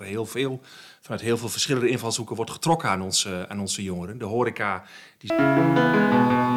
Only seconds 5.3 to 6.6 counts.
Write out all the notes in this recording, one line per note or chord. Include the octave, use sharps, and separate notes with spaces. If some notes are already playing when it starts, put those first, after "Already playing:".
Already playing: E4
C#3
E3
B3
G#3
B2
B2